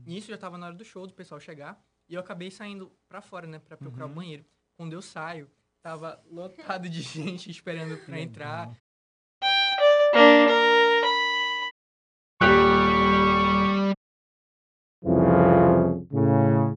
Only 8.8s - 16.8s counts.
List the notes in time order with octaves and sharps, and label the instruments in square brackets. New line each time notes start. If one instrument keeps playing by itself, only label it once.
[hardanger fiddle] G5
D5
A#3 D4
A#4
B5
[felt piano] D#1 G4 F#6 [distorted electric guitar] G3 [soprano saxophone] C#6
[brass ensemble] C2 F2 C#3 E3 F3
A2 C#3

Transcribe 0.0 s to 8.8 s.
Nisso já tava na hora do show, do pessoal chegar. E eu acabei saindo pra fora, né? Pra procurar Uhum. o banheiro. Quando eu saio, tava lotado de gente esperando pra legal, entrar.